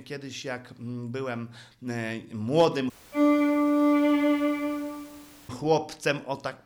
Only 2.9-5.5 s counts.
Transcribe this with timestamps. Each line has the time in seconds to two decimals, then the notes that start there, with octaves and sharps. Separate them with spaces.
3.13 D4
3.54 D4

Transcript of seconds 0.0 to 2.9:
kiedyś jak mm, byłem e, młodym